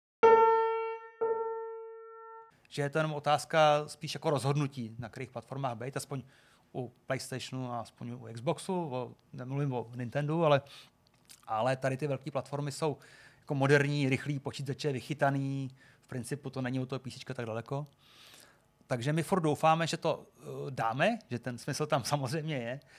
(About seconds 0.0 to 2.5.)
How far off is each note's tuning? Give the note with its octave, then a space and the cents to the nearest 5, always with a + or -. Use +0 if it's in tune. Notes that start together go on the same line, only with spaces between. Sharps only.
A4 +40
A4 +40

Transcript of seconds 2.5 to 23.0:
že je to jenom otázka spíš jako rozhodnutí, na kterých platformách být, aspoň u PlayStationu a aspoň u Xboxu, o, nemluvím o Nintendo, ale, ale tady ty velké platformy jsou jako moderní, rychlý počítače, vychytaný, principu to není u toho PC tak daleko. Takže my furt doufáme, že to uh, dáme, že ten smysl tam samozřejmě je,